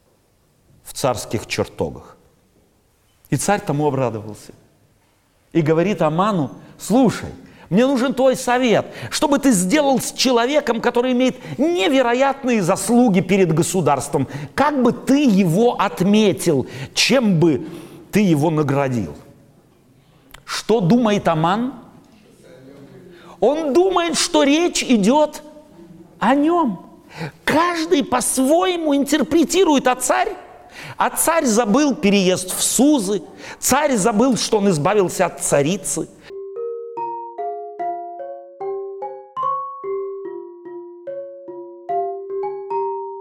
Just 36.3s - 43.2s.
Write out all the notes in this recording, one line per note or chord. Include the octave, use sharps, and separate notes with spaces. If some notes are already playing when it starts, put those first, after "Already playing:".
Already playing: G4
A#4
F4 A#5
G#4 F5
F4 F5
C#5
G4 G5
C5 G#5
C6
C5 C#6
G4
F4
F4
C#5
F4
G4 F5
G4
G#5
G4 A#5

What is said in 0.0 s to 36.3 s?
в царских чертогах. И царь тому обрадовался. И говорит Аману, слушай, мне нужен твой совет, чтобы ты сделал с человеком, который имеет невероятные заслуги перед государством. Как бы ты его отметил, чем бы ты его наградил? Что думает Аман? Он думает, что речь идет о нем. Каждый по-своему интерпретирует, а царь а царь забыл переезд в Сузы, царь забыл, что он избавился от царицы,